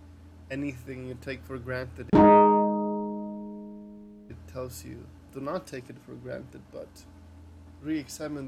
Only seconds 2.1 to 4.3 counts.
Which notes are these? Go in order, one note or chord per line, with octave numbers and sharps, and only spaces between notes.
G#3 D#4